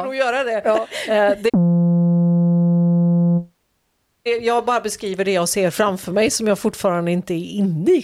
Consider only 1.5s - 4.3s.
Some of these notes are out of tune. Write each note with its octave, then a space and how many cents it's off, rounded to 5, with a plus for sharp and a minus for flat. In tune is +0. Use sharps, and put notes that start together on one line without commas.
F3 -25